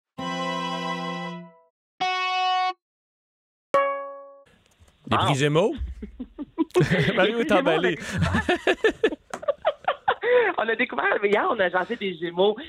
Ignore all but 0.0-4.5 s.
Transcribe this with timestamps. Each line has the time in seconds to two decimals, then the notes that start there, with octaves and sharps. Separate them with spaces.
0.19 F3 C4 B4 C5 E5 G5 B5 C6
2.02 F#4
3.74 C#5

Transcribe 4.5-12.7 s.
Les Bon. prix Gémeaux? Mario est emballé. on a découvert, hier, on a lancé des Gémeaux.